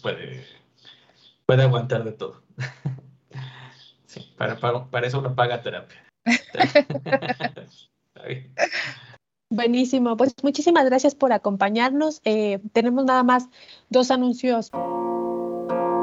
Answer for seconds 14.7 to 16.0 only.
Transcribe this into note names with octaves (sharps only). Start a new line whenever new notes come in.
C#3 F3 A#3
C#3 F3 A#3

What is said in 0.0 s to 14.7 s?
puede, puede aguantar de todo. Sí, para eso uno paga terapia. Buenísimo, pues muchísimas gracias por acompañarnos. Eh, tenemos nada más dos anuncios